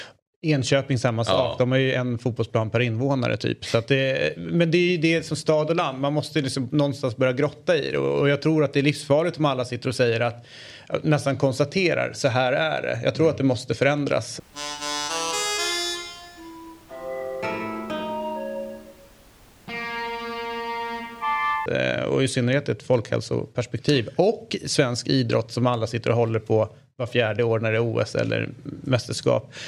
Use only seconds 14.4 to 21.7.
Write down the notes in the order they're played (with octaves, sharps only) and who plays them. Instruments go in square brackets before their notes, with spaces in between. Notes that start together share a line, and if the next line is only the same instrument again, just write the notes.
[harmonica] D3
D3
E3
G#4
F4
[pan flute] E4
[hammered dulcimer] C3 F3 [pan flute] E5
[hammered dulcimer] F#2 [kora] A3 A#4 E5 [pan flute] E4
[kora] D#4 [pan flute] A#5
[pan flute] C#5
[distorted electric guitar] A#3
[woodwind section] A5 C6 D6